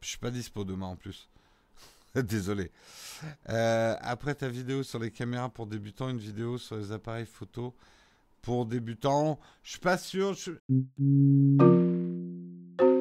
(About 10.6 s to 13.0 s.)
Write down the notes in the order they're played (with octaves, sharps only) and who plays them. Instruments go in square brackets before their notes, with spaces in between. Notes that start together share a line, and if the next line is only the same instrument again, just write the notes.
[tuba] C3
C#3
[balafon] F3 C4 F4 A#4
C4 F#4 C5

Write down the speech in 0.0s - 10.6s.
Je suis pas dispo demain en plus. Désolé. Euh, après ta vidéo sur les caméras pour débutants, une vidéo sur les appareils photo pour débutants. Je suis pas sûr.